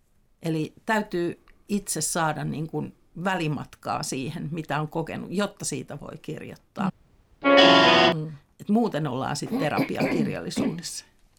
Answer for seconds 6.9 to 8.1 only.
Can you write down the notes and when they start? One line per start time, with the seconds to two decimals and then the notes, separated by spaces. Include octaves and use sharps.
7.43 F2 C#3 C#4
7.58 F3 E4 F#4
7.85 B3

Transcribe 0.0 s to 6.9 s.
Eli täytyy itse saada niin kuin välimatkaa siihen, mitä on kokenut, jotta siitä voi kirjoittaa.